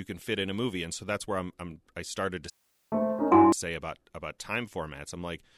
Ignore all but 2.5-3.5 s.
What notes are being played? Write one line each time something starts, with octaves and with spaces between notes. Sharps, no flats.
A3 C4
C#4 D#4 A#4
G2 E4 F#4 G#5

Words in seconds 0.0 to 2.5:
you can fit in a movie, and so that's where I'm, I'm I started to